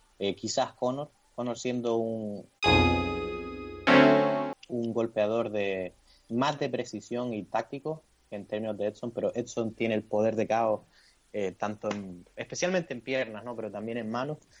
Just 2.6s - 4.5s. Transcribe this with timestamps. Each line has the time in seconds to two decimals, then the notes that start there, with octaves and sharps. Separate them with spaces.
2.63 B1 F2 G#4 D#6
3.87 D3 F#3 A3 C4 C#4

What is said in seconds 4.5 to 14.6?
un golpeador de más de precisión y táctico en términos de Edson, pero Edson tiene el poder de caos eh, tanto en, especialmente en piernas, ¿no? Pero también en manos